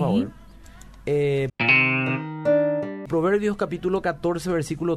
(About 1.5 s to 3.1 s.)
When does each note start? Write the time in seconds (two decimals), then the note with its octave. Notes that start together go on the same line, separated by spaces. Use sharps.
1.61 A#2
1.68 C3 D#3
2.06 D#3
2.45 D4
2.82 G3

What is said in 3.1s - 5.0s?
Proverbios capítulo 14, versículo